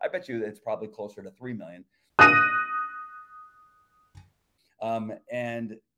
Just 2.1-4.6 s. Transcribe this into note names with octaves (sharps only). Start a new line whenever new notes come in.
D#6 F#6 A#6 D#7